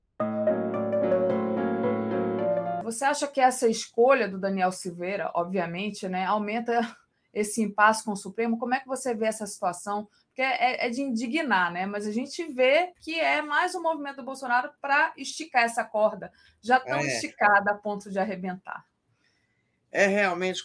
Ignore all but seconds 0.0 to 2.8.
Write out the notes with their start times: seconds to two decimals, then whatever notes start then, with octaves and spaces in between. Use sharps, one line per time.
0.20 A2 D#5
0.47 F#3 A#3 C#4 D#5
0.74 A2 D5
0.92 D5
1.01 F#3 A#3 C#4
1.11 C#5
1.30 A2 C5
1.56 F#3 A#3 C#4
1.83 A2 B4
2.11 F#3 A#3 C#4 C5
2.38 F3 D5
2.57 D5
2.65 F4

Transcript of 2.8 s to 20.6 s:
você acha que essa escolha do Daniel Silveira, obviamente, né, aumenta esse impasse com o Supremo? Como é que você vê essa situação? Porque é, é de indignar, né? Mas a gente vê que é mais um movimento do Bolsonaro para esticar essa corda, já tão é. esticada a ponto de arrebentar. É realmente,